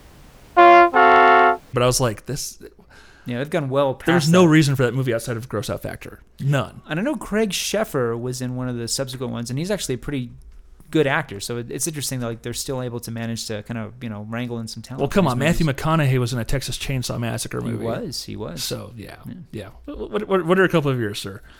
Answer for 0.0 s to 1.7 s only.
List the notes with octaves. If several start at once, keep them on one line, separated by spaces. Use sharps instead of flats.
F4 C#5 F5
C4 F#4 A4 F5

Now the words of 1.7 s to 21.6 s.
But I was like, this. yeah, they've gone well past. There's no that. reason for that movie outside of gross out factor. None. And I know Craig Sheffer was in one of the subsequent ones, and he's actually a pretty good actors. So it- it's interesting that like they're still able to manage to kind of you know wrangle in some talent. Well, come on, these Matthew. McConaughey was in a Texas Chainsaw Massacre movie. He was. He was. So yeah, yeah. What, what, what are a couple of yours, sir?